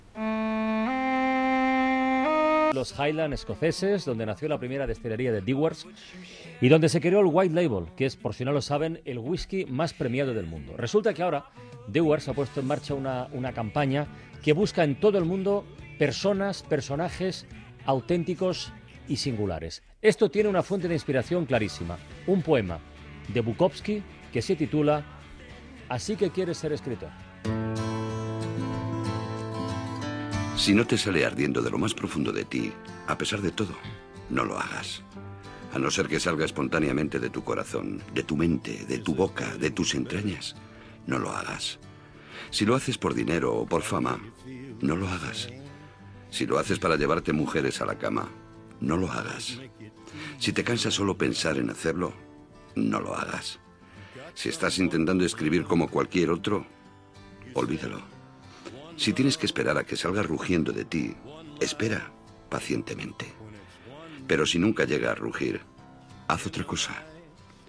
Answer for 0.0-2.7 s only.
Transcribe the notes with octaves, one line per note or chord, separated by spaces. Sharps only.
A3
C4
D#4